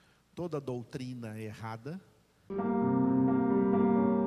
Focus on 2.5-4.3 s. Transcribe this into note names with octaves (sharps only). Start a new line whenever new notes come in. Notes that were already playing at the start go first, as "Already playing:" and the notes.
Already playing: G3
A#3
C3
C3
A#3
G3
A#3
C#4